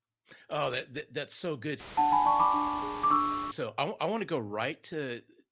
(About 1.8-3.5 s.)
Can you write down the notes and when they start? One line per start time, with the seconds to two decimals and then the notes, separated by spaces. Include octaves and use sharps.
1.97 D4 F#5 A5
2.12 G#5 B5
2.25 D5 A5 C#6
2.39 B5 D6
2.54 D4
2.82 G#4
3.03 D6
3.10 D4 C#6 E6